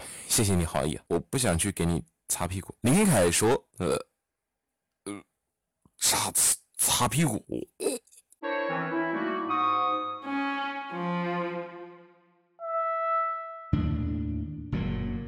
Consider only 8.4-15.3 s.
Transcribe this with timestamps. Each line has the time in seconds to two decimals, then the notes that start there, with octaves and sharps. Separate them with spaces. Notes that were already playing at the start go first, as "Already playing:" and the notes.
8.43 D4 E4 A#4 C5 C#5
8.69 E3 C4 C#4
8.92 E4
9.13 G3 A3 A#3 D#4 F#4
9.49 G#2 C#6 D#6
10.24 C#4
10.92 F3
12.62 E5
13.73 D#2 A2 D4
14.72 F#1 A#2 F#3 A#3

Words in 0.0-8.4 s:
谢谢你好意，我不想去给你擦屁股。林凯说：“呃，呃，擦擦屁股。”